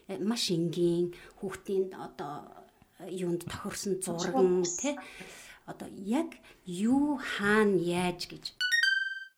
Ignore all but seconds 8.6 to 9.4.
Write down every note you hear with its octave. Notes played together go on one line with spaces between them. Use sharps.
F#6
A#6
G6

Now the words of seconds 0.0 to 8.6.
маш энгийн хүүхдийн одоо юунд тохирсон зурган те одоо яг юу хаана яаж гэж.